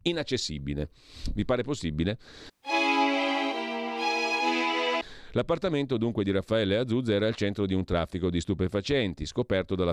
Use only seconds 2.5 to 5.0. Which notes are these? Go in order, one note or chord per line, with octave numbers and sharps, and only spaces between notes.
C#4 E4 G#4 G#5
G5
A#3 E4 G4
G#5
B3 E4 G#4